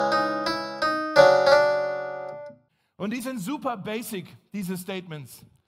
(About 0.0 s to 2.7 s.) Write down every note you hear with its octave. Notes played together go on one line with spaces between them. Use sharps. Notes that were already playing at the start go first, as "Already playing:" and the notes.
Already playing: C#3 E3 G#3
D#4
E4
D#4
C#3 F#3 D4
C#4
D4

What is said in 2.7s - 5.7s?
Und die sind super basic, diese Statements.